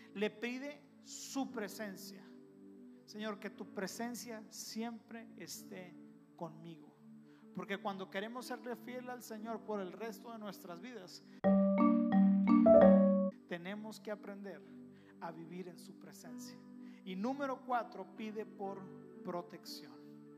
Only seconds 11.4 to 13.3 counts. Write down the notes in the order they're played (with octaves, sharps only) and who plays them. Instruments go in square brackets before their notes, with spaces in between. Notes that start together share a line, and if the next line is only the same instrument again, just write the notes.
[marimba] G3 [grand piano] D5
[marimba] A#3 D4
G3
A#3 D4
[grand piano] E5
D5
[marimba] G3 [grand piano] C#5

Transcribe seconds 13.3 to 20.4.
tenemos que aprender a vivir en su presencia. Y número cuatro, pide por protección.